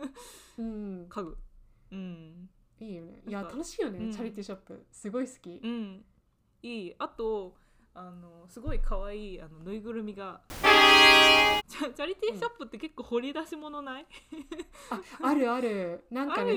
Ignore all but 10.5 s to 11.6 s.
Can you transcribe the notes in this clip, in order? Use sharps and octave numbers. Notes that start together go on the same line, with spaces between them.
C#4 D#4 G4 G#4